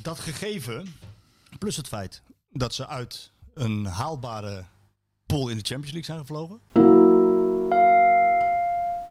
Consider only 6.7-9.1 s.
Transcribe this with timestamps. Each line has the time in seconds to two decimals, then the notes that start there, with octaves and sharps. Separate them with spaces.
6.76 F#3 A#3 E4
7.72 F5